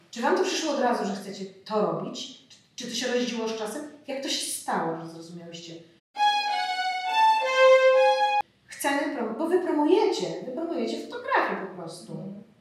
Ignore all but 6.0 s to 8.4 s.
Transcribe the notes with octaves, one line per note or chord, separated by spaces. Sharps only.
G#5
F#5
A5
C5
G#5